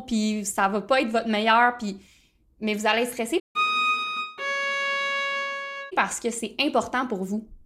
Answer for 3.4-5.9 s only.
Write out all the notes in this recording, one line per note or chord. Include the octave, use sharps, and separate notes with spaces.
D#6
C#5